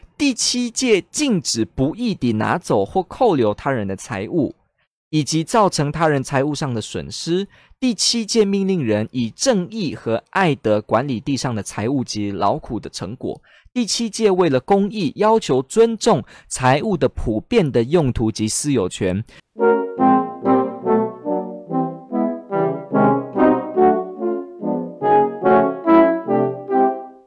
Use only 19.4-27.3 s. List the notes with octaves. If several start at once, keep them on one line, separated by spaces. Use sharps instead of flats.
A3 C#4 F#4 A#4
A#2 F3 G#3 C4
A#2 G3 C4
B2 F#3 A3
F#3 A#3 D4
E3 G3 C4
G#3 B3 E4
C#3 E3 G3
C3 D#3 G#3 C#4
B2 G3 C4 D#4 F#4
F#3 A3 D4 F#4
A3 C#4 F4
F3 G#3 B3 D4
C#3 F#3 A#3 D#4 G#4
C#3 F3 A3 C#4 F#4
F#3 A3 C#4 E4
C3 F3 A3 D4 G4
G#3 C4 E4 G4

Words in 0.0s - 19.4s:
第七诫禁止不义地拿走或扣留他人的财物。以及造成他人财物上的损失。第七诫命令人以正义和爱德管理地上的财物及劳苦的成果。第七诫为了公义，要求尊重财物的普遍的用途及私有权。